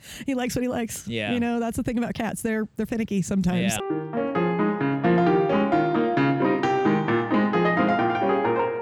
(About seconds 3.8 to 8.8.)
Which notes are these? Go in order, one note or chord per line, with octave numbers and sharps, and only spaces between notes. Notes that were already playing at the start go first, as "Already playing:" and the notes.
Already playing: G4
D#3
A#3 C#4
F3 G#4
G#3 D#4
C#3
F3 A#3
F4
D#3 G4
G#3 C#4
D#3 F4
A#3 D#4
C#3
G3 C4 D#4
C3 G4
D#3 G#3
A#2
G#3 C4 D#4
F3 G#4
D#5
G#3 C4 D#4 F5
F5
A#2 G5
F5
G5
G3 C#4
G#4
A#2 A#4
C5
A#4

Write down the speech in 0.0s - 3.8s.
He likes what he likes. Yeah. You know, that's the thing about cats. They're they're finicky sometimes, Yeah.